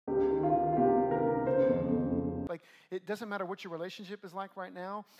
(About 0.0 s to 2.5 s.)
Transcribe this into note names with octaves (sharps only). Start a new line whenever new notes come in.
C#2 G4
D#3
F4
D#3
F4
C3 G4
D#3
A#4
C#2
C#3 C5
F2
F2
C#3